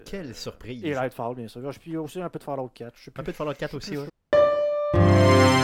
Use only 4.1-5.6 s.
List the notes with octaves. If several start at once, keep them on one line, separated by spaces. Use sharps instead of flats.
D5
G2 C3 F3 C6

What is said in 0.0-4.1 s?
Quelle surprise! Et Lightfall, bien sûr. Je suis aussi un peu de Fallout 4. Je sais plus. Un peu de Fallout 4 je sais aussi, ouais.